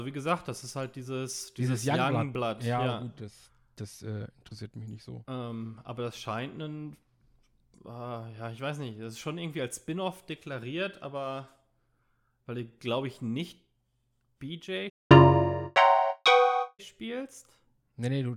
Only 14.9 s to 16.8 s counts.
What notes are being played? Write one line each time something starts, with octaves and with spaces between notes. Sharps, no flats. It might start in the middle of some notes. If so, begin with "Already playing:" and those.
F#2 C#3 E4 F4 D5 A#5
C#5 E5 F#5 G5 A#5 C6
B4 F#5 G5 C#6 D#6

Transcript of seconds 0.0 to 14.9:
wie gesagt, das ist halt dieses, dieses, Youngblood. Youngblood. Ja, ja. gut, das. Das äh, interessiert mich nicht so. Ähm, aber das scheint ein, äh, ja, ich weiß nicht, das ist schon irgendwie als Spin-off deklariert, aber weil du, glaube ich, nicht BJ